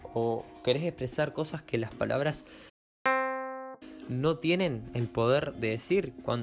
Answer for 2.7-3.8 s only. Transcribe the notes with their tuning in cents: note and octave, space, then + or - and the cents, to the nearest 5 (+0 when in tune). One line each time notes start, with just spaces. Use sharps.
C4 +5